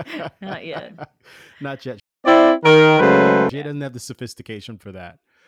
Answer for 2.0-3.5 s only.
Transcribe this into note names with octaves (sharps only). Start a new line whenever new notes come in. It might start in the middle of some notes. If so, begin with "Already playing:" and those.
C4 E4 D5
D#3 A#4
C#3 F#3 G#3 A3 B4 C5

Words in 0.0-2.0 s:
Not yet. Not yet.